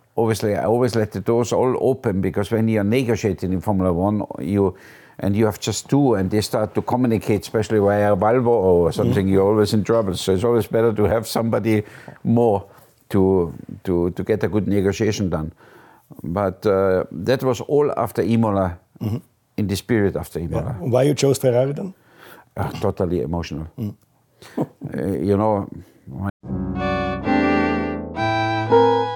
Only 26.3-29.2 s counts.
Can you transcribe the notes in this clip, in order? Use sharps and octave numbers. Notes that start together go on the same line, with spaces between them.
C2 F#2
F#4 D5
E2 G3 A3 C4 D4 G4
A2 E4 G5
C4 A#4 B4 G#5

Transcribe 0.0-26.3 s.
obviously, I always let the doors all open because when you are negotiating in Formula One, you and you have just two, and they start to communicate, especially via Valvo or something, you're always in trouble. So it's always better to have somebody more to to to get a good negotiation done. But uh, that was all after Imola, in this period after Imola. Why you chose Ferrari then? Uh, totally emotional. Uh, you know, I